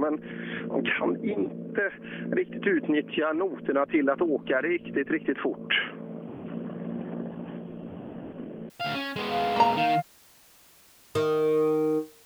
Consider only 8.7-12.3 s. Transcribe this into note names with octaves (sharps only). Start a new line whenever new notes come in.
D2 F5
C#4
G#3 B3
F5
A#3 A#5
D#3 F5
D#3